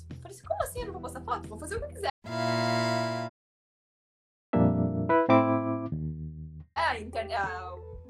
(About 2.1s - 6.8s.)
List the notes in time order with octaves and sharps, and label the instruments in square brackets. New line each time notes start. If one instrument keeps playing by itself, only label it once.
[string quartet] A#2 E4 F5
[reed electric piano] F2 A#2 G3 A#3 D4 E5
E4 B4
A2 C4 E4 D6
D#2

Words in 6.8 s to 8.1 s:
A, internet, a,